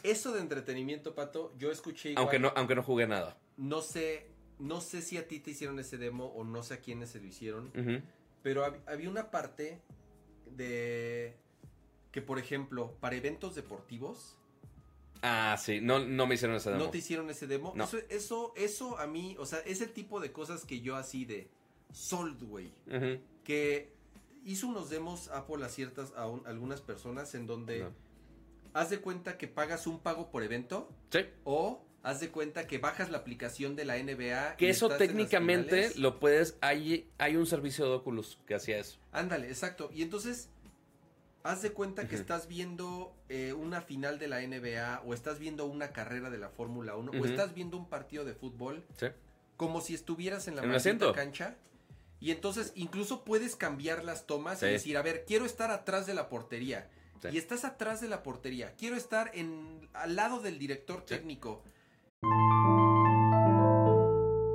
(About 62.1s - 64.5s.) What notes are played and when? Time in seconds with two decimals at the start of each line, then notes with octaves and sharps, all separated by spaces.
62.23 A2 C6
62.31 A5
62.39 C6
62.51 D6
62.64 G3 E4
62.78 C6
62.96 C6
63.05 A2 A5
63.32 E5
63.45 G3 E4
63.59 C5
63.86 A1 A4